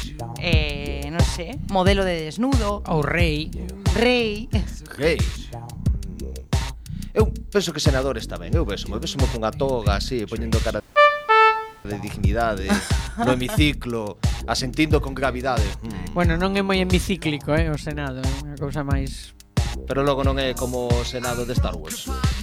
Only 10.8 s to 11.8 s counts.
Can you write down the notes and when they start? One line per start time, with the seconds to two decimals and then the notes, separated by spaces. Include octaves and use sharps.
10.97 D5
11.30 A4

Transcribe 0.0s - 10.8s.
eh, non sei, modelo de desnudo. Ou rei. Rei. Rei. Eu penso que senador está ben, eu vexo, eu beso cunha toga así, poñendo cara